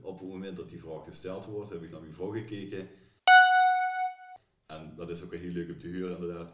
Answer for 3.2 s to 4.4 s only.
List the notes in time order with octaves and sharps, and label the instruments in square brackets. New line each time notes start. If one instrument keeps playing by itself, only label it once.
[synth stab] F#5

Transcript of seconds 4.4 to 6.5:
En dat is ook wel heel leuk om te huren inderdaad.